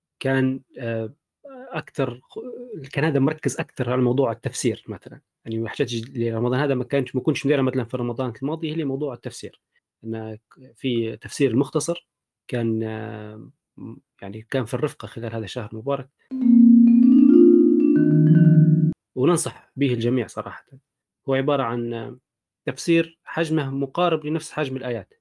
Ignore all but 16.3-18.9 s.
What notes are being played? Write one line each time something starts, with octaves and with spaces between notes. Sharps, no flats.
C4
A#3
C4
D4
D#4
D4
F4
D#4
D4
D#3
D#3
F3
D#3
D3
D#3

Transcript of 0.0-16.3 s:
كان آه أكثر كان هذا مركز أكثر على موضوع التفسير مثلا. يعني حاجات لرمضان هذا ما كانش ما كنتش مديرها مثلا في رمضان الماضي هي موضوع التفسير. إن في تفسير المختصر كان يعني كان في الرفقة خلال هذا الشهر المبارك